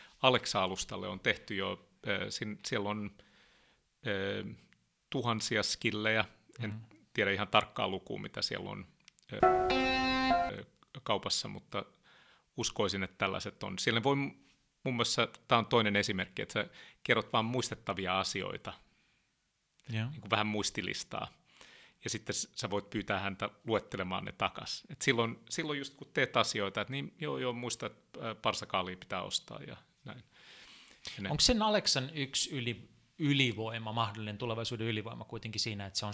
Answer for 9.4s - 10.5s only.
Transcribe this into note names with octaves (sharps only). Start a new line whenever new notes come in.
F#4 E5 F#5
C4
F5